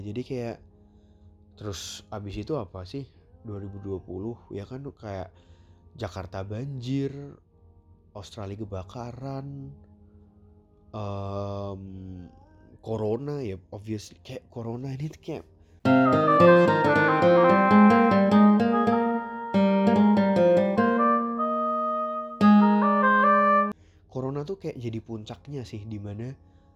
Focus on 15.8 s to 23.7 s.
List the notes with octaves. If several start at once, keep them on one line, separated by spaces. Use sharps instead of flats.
C3 F5
D#5
D#3
D5
F3
C5
D#3 A#4
D3 D4
D#3
C4
F3
C4
A#3
C4
G3
G#3
A#3
G3
G#3 D#4
A#3
G#4
A#3
A#4
G3
A#3
G#3
G3
F3
G3
A#3 C5
D5
D#5
G#3 G#4
A#4
D5
C5
D5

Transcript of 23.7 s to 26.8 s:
corona tuh kayak jadi puncaknya sih di mana